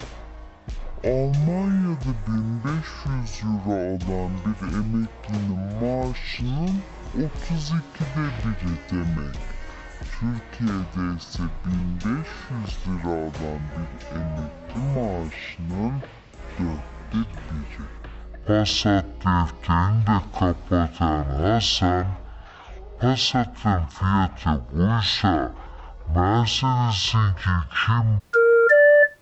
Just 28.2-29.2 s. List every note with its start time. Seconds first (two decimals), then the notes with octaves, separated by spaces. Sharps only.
28.33 A#4
28.69 D5